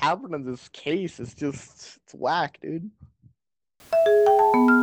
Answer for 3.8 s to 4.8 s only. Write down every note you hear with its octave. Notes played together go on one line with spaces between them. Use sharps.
E5
G#4
G5
A5
B3
F6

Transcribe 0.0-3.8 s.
happen in this case. It's just it's whack, dude.